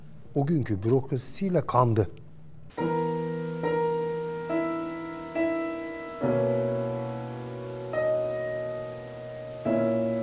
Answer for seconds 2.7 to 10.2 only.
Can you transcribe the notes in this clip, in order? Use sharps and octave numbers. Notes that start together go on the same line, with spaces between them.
E3 B3 A#4 A#5
A#4 A#5
E4 E5
E4 E5
B2 A#3 C#4
D#5
A#2 A#3 C#4 E4 E5